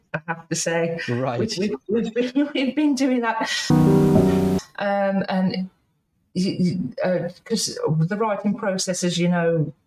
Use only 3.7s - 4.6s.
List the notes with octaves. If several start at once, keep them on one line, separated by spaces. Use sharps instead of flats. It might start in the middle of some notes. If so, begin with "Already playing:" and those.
Already playing: F#2 D#3 B3
G3
F#2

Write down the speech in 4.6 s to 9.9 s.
um, and because uh, the writing process, as you know,